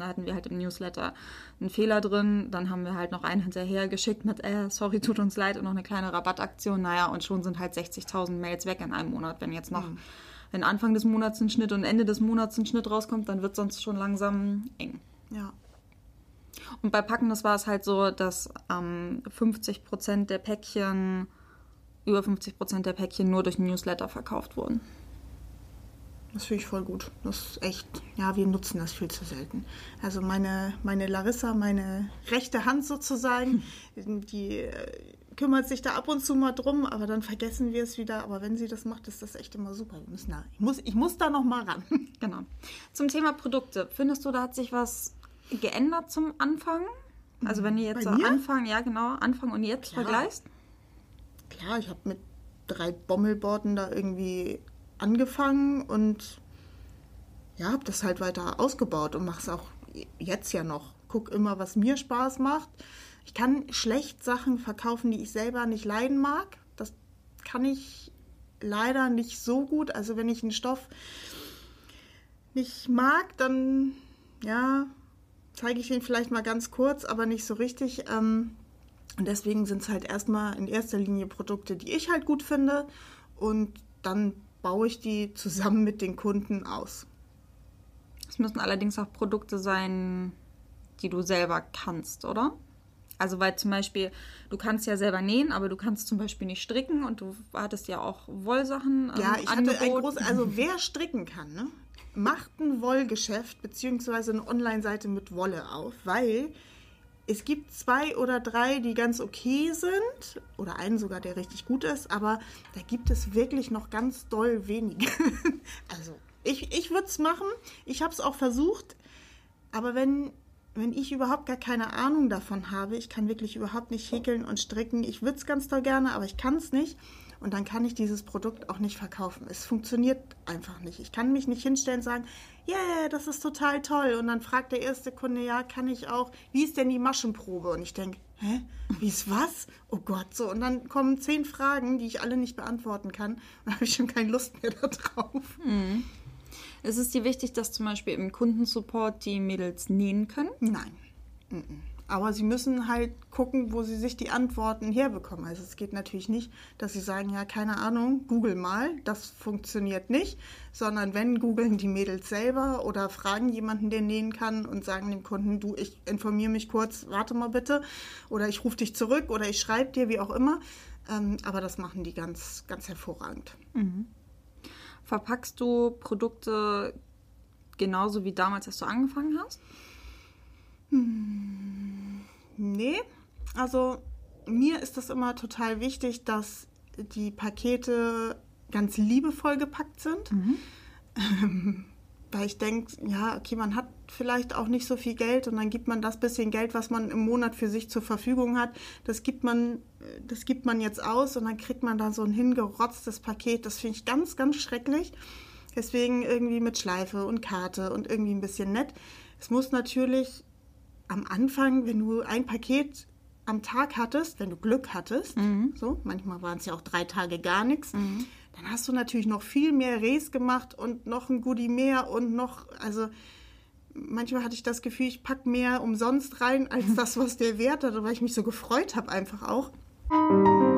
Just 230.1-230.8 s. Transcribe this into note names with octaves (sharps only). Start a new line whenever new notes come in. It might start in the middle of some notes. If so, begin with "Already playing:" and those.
Already playing: D#4 B5
G3
A#5
C4